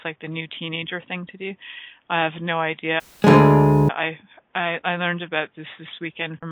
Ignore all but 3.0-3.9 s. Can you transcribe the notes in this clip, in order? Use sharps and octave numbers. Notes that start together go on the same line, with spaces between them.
D2 D3 G#3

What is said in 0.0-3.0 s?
like the new teenager thing to do. I have no idea.